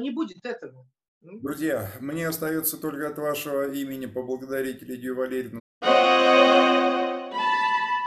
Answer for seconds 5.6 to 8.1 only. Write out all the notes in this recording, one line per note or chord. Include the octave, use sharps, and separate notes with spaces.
C4 F4 C5 C#5 D#5 F#5
A5 B5